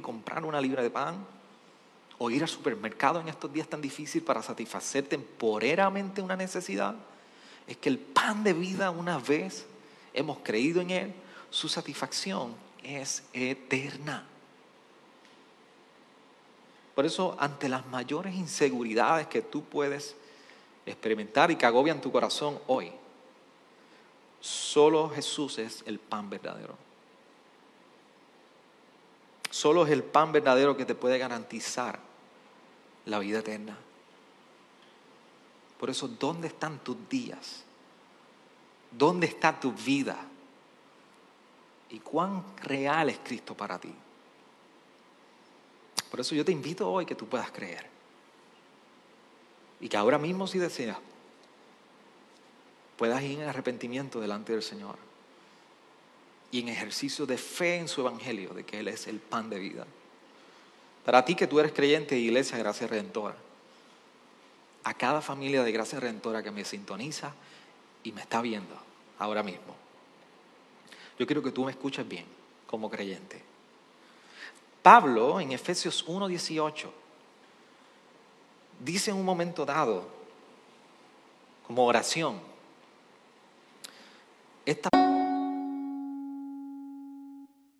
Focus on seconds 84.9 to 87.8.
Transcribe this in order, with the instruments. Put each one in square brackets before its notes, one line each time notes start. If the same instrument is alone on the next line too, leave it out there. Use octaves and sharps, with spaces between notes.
[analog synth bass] C#4 [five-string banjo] F#4